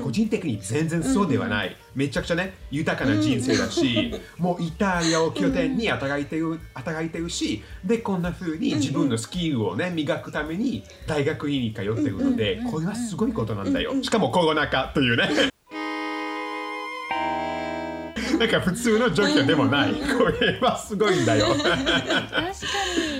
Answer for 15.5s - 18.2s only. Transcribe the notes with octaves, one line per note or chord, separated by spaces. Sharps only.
D#4 G#4 B4 C6
E2 D#4 E4 G5 A#5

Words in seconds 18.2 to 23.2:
なんか普通の状況でもない、これはすごいんだよ。確かに。